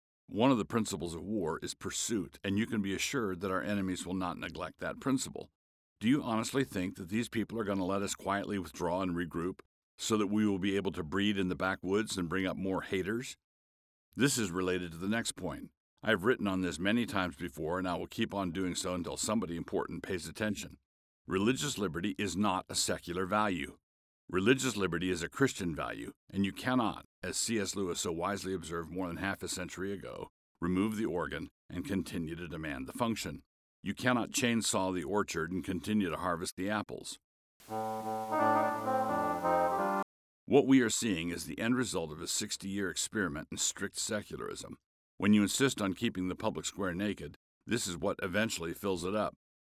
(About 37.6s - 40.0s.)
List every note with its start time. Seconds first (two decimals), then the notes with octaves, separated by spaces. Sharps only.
37.69 A2
38.04 A2
38.31 D#4
38.38 A2 D4
38.55 D#4
38.62 D4
38.73 A2
38.84 C4
39.08 F2 D4
39.42 F2 C4 D#4
39.71 G4
39.77 G3 D4 F4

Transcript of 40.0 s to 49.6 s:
What we are seeing is the end result of a 60 year experiment in strict secularism. When you insist on keeping the public square naked, this is what eventually fills it up.